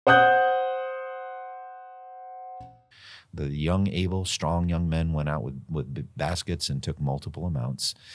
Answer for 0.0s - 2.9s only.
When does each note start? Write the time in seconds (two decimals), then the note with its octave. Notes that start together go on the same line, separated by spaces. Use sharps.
0.07 C5 F#5 D#6 F#6 G6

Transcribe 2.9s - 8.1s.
the young, able, strong young men went out with, with baskets and took multiple amounts.